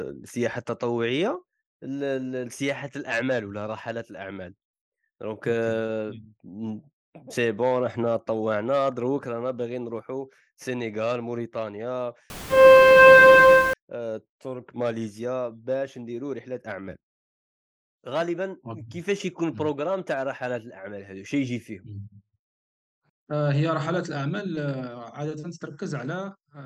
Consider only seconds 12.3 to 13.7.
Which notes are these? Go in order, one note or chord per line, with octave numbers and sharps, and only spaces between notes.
C5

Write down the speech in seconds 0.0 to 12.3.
السياحة التطوعية ل- ل- لسياحة الأعمال ولا رحلات الأعمال. donc c'est bon إحنا طوعنا دروك رانا باغيين نروحوا السنغال موريتانيا